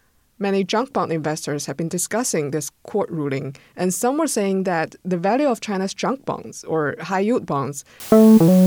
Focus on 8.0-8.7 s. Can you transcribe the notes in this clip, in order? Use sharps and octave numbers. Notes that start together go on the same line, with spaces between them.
A3
E3
F#3